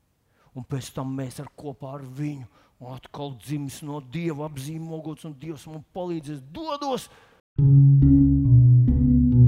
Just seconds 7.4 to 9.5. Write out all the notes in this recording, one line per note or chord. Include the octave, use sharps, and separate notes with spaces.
C#3
C#2 C#4
B2
C#2 B3
B2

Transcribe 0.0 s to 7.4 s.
Un pēc tam mēs ar kopā ar viņu atkal dzimsim no dieva apzīmogots, un dievs man palīdzēs dodos,